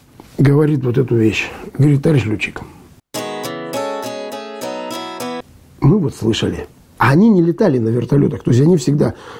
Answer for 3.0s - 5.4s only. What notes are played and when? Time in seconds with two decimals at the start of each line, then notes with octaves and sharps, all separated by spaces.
3.14 D#3 G#3 B3 F#4 B4
3.43 C#3 E3 B3
3.73 G#3 C#4 F#4 A4
4.02 B2 G#3 C#4 G#4 B4
4.32 A3 C#4 G#4
4.61 F#3 B3 D#4 A4
4.91 B2 F#3 B3 E4
5.20 E3 B3 E4 B4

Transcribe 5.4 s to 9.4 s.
мы вот слышали, а они не летали на вертолетах, то есть они всегда